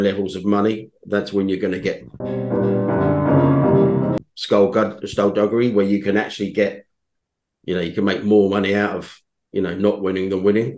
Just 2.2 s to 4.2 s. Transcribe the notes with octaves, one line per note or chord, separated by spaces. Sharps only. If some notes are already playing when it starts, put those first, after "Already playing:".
Already playing: B2 G3 C4
A#2 G3 B3 D4
F#2 D3 G3
F2 C#3 F3 A#3 C#4
C3 E3 G3 A#3
E3 G#3 C4 D#4